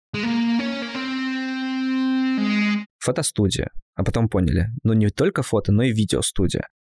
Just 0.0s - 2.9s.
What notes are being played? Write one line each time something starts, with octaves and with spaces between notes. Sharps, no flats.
G#3
A#3
C#4
A#3
C4
G#3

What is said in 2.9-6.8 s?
фотостудия, а потом поняли, ну не только фото, но и видеостудия.